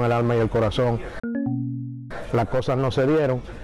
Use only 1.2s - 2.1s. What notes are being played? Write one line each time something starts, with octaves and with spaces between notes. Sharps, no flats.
A#3
C#4
B2